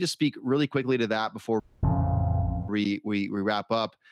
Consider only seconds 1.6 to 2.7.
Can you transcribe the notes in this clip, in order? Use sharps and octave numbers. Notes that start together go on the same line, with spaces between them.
A1 F2 C#3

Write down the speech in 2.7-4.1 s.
we, we we wrap up